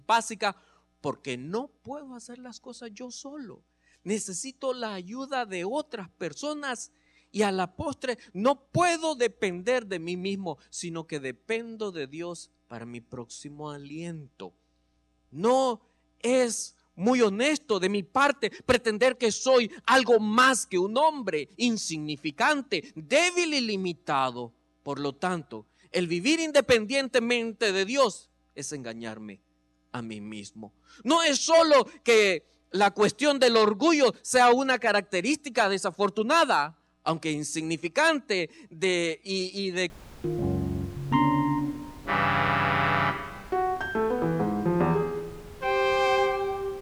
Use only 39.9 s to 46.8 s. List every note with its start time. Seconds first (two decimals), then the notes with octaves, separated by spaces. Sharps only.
40.24 D#3 F4
40.38 C#2 F#2
40.96 C#3
41.11 D3 B3 C#4 D4 A#5 C6
42.07 G2 C#3 E3
43.52 F#4
43.81 G6
43.95 A3
44.10 B3
44.22 E3
44.39 G#2
44.66 F3
44.80 E2
44.95 G#4
45.62 G4 C5 G5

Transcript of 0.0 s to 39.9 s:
básica porque no puedo hacer las cosas yo solo. Necesito la ayuda de otras personas y a la postre no puedo depender de mí mismo, sino que dependo de Dios para mi próximo aliento. No es muy honesto de mi parte pretender que soy algo más que un hombre insignificante, débil y limitado. Por lo tanto, el vivir independientemente de Dios es engañarme a mí mismo. No es solo que la cuestión del orgullo sea una característica desafortunada, aunque insignificante, de, y, de